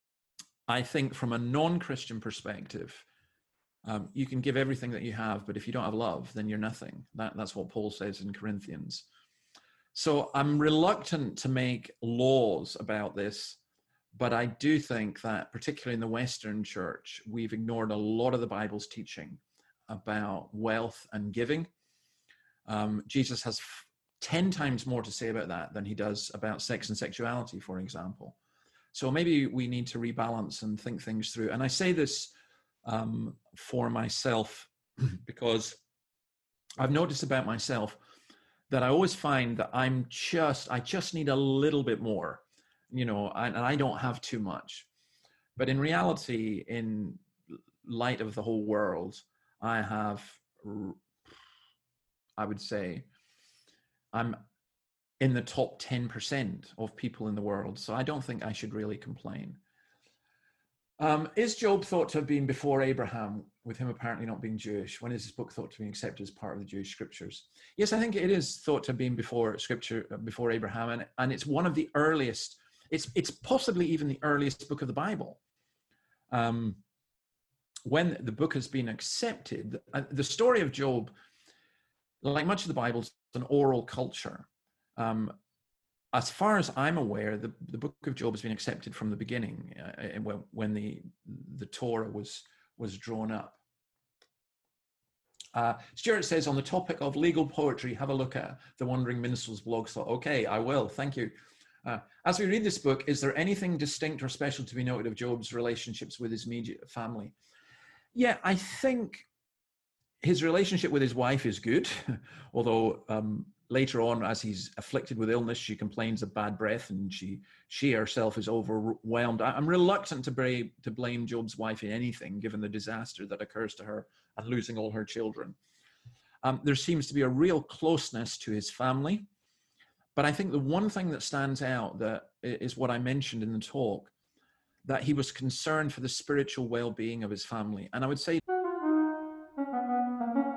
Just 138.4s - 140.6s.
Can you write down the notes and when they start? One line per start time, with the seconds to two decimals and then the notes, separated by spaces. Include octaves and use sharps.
138.49 F#4
138.64 F4
138.79 D#4
139.57 C#4
139.73 B3
139.88 B3
140.20 A#3
140.35 C#4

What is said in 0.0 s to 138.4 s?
I think from a non-Christian perspective, um, you can give everything that you have, but if you don't have love, then you're nothing. That, that's what Paul says in Corinthians. So I'm reluctant to make laws about this, but I do think that, particularly in the Western church, we've ignored a lot of the Bible's teaching about wealth and giving. Um, Jesus has f- 10 times more to say about that than he does about sex and sexuality, for example. So maybe we need to rebalance and think things through. And I say this um, for myself because I've noticed about myself that I always find that I'm just I just need a little bit more, you know, and, I don't have too much. But in reality, in light of the whole world, I have, I would say, I'm in the top 10% of people in the world. So I don't think I should really complain. Um, is Job thought to have been before Abraham, with him apparently not being Jewish? When is this book thought to be accepted as part of the Jewish scriptures? Yes, I think it is thought to have been before scripture, uh, before Abraham, and, and it's one of the earliest. It's it's possibly even the earliest book of the Bible. Um, when the book has been accepted, uh, the story of Job, like much of the Bible, is an oral culture. Um, as far as I'm aware, the, the book of Job has been accepted from the beginning uh, when, when the, the Torah was, was drawn up. Uh, Stuart says on the topic of legal poetry, have a look at the Wandering Minstrel's blog. So, okay, I will. Thank you. Uh, as we read this book, is there anything distinct or special to be noted of Job's relationships with his immediate family? Yeah, I think his relationship with his wife is good, although um, later on, as he's afflicted with illness, she complains of bad breath, and she she herself is overwhelmed. I'm reluctant to blame to blame Job's wife in anything, given the disaster that occurs to her and losing all her children. Um, there seems to be a real closeness to his family, but I think the one thing that stands out that is what I mentioned in the talk, that he was concerned for the spiritual well-being of his family, and I would say